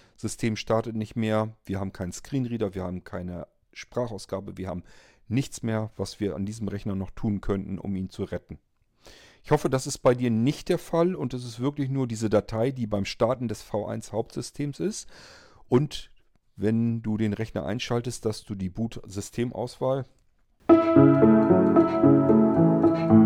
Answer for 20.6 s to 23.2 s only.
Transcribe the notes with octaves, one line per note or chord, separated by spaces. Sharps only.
E4
C#3
A3
F#3
E4
C#3
A3
E3
E4
A2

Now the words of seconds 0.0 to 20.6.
System startet nicht mehr. Wir haben keinen Screenreader, wir haben keine Sprachausgabe, wir haben nichts mehr, was wir an diesem Rechner noch tun könnten, um ihn zu retten. Ich hoffe, das ist bei dir nicht der Fall und es ist wirklich nur diese Datei, die beim Starten des V1 Hauptsystems ist. Und wenn du den Rechner einschaltest, dass du die Boot-Systemauswahl